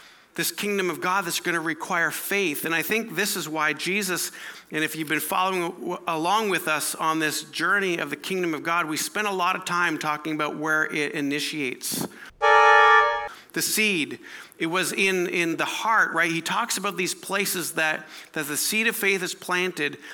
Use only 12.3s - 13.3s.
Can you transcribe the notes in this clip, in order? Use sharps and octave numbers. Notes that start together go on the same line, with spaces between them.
A4 A#4 D5 G#5